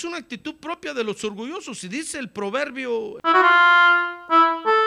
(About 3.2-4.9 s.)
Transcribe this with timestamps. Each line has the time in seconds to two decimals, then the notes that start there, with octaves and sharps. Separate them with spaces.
3.25 E4
3.34 F#4
3.43 F4
4.31 E4
4.66 A4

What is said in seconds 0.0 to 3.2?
una actitud propia de los orgullosos. Y dice el proverbio,